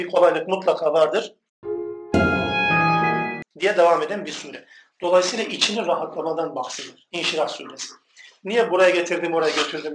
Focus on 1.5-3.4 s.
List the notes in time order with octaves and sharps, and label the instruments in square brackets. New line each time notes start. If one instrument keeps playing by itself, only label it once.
[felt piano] F4 G#4
[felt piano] D#1 D2 [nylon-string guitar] F5 [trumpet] G#5
[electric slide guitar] E3 G3 D#5
[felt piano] A#3 F#4 B6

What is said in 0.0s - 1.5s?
bir kolaylık mutlaka vardır